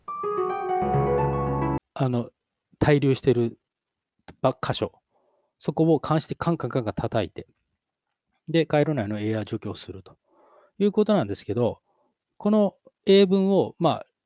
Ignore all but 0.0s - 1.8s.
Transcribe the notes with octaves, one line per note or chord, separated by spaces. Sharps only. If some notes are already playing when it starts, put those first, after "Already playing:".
D6
G#4
F#4
G5
F#5
C#2
C#3
B4
A5
C#6
C#4
E4